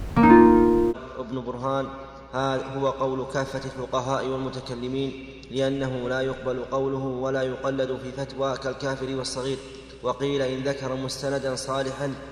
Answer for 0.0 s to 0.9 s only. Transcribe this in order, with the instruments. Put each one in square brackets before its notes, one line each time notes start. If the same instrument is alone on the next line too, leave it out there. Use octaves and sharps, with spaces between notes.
[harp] A#3
D#4
F4